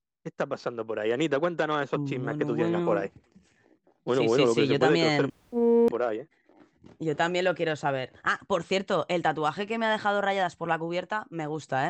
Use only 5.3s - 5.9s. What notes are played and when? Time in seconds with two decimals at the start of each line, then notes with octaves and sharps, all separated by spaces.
5.54 A#3